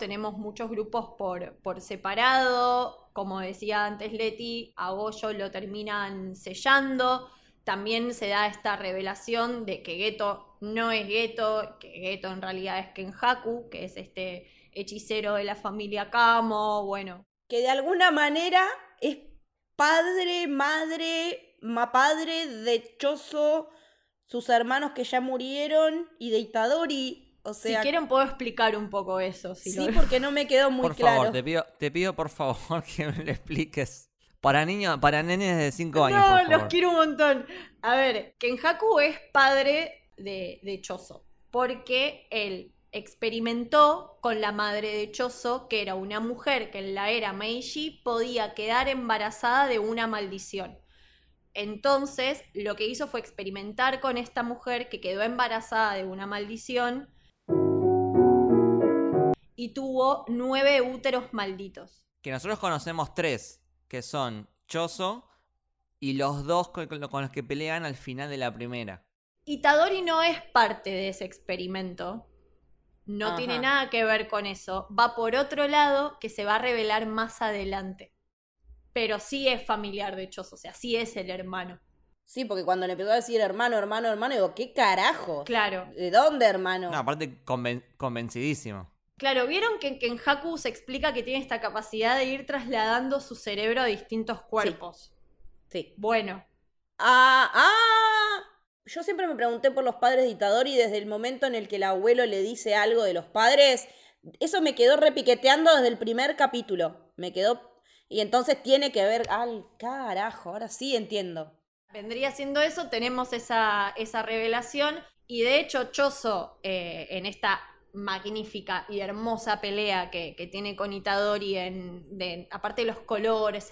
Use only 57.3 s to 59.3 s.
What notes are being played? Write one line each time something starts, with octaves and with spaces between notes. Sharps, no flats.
G#2 D#3 F#3 C#4 E4
G#2 F#3 C#4 F#4
E2 B2 F#3 C#4 F#4
A#2 F#3 A#3 E4 G#4
G#3 C#4 E4 A#4 C#5
D#3 G#3 C#4 F#4